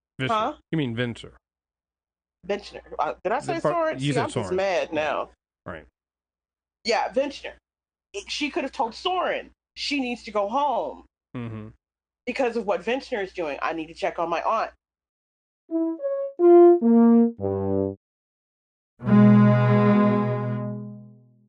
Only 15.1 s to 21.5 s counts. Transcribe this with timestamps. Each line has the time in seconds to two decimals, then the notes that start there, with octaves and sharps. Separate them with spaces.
15.70 E4
15.99 C#5
16.39 F4
16.81 A#3
17.39 G2
19.03 B2 G#3